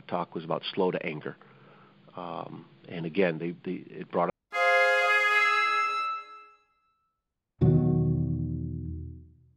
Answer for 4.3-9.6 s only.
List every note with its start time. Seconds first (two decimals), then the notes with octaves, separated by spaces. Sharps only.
4.54 G#4 C5 F5
5.33 E6
7.61 E2 B2 D#3 F#3